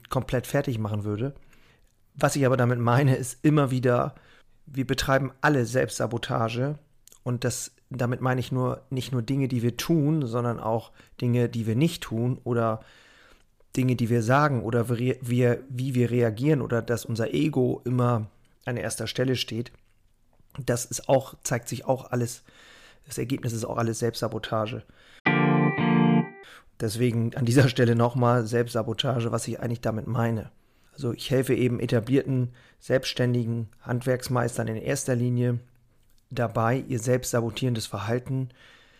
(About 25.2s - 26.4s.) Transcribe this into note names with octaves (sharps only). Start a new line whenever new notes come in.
D3 F3 A#3 G4
D3 F3 A#3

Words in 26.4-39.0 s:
Deswegen an dieser Stelle nochmal Selbstsabotage, was ich eigentlich damit meine. Also ich helfe eben etablierten, selbstständigen Handwerksmeistern in erster Linie dabei, ihr selbstsabotierendes Verhalten